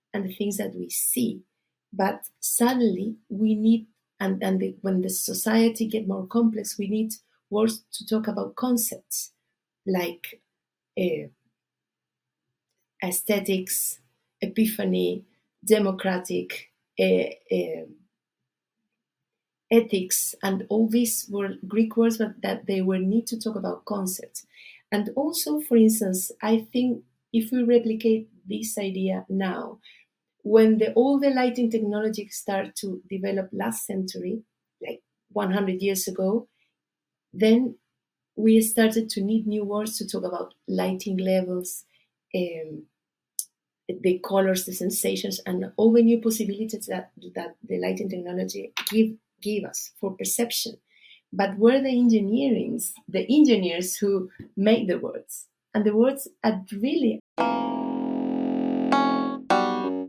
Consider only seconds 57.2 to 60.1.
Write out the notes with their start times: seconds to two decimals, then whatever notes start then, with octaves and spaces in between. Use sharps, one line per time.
57.38 F1 E3 A#3
58.92 C#4
59.50 B1 G3 F#4
59.83 F#2